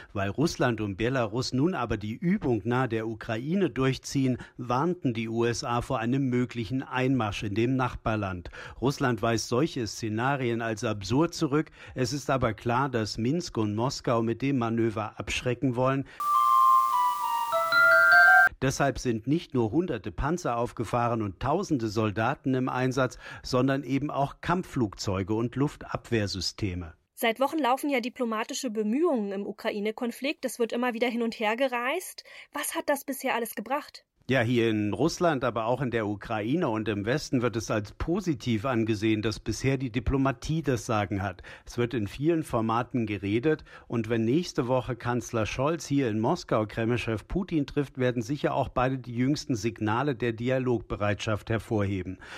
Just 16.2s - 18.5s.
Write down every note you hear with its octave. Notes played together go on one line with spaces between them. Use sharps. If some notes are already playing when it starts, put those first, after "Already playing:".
Already playing: D6
C6
B5
A#5
E5 E6
F6
G6
F5 G6
F#5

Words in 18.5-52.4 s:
Deshalb sind nicht nur hunderte Panzer aufgefahren und tausende Soldaten im Einsatz, sondern eben auch Kampf Kampfflugzeuge und Luftabwehrsysteme. Seit Wochen laufen ja diplomatische Bemühungen im Ukraine-Konflikt. Es wird immer wieder hin und her gereist. Was hat das bisher alles gebracht? Ja, hier in Russland, aber auch in der Ukraine und im Westen wird es als positiv angesehen, dass bisher die Diplomatie das Sagen hat. Es wird in vielen Formaten geredet und wenn nächste Woche Kanzler Scholz hier in Moskau Kremlchef Putin trifft, werden sicher auch beide die jüngsten Signale der Dialogbereitschaft hervorheben.